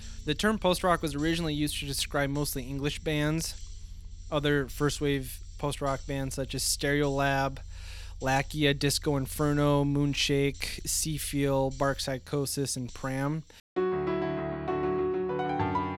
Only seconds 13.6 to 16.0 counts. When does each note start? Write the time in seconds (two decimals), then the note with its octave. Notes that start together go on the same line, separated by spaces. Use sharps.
13.76 F#3 F#4
13.92 D2
14.07 F#3 E4
14.22 D3 E4
14.37 D2
14.52 D2
14.68 D3 F#4
14.83 F#3
14.98 F#3
15.14 F#3
15.29 D3 B4
15.39 F#5
15.44 D3
15.49 G5
15.59 F#2 A5
15.75 B5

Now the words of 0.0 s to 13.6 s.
the term post rock was originally used to describe mostly English bands. Other first wave post rock bands such as Stereolab, Laika, Disco Inferno, Moonshake, Seefeel, Bark Psychosis, and Pram.